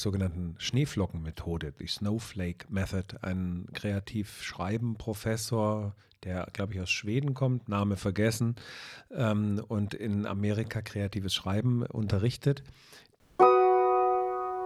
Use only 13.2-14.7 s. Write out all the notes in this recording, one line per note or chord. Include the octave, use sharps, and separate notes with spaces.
F#4 B4 D#6